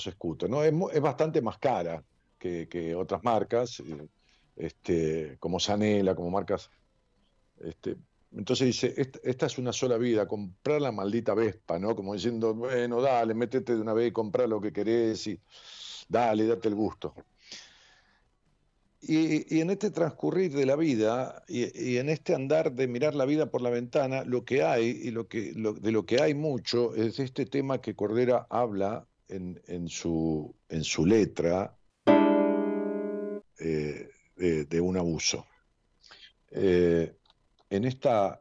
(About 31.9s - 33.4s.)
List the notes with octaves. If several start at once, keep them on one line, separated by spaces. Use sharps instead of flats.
G3 G#3 D4 E4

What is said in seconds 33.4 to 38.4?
eh, de, un abuso. Eh, en esta,